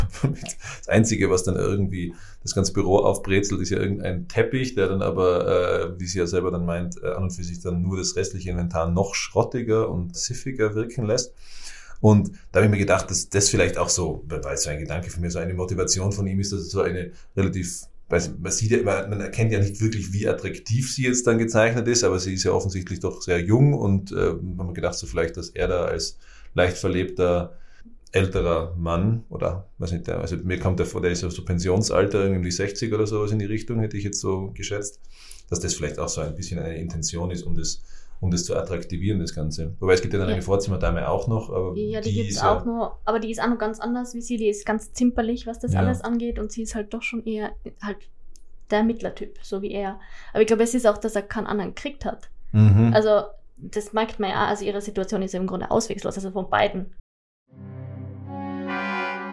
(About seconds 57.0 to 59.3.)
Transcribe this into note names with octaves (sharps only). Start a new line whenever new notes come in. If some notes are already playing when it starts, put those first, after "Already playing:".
G2 C3
G3 C#4 F#4
F4 G4 B4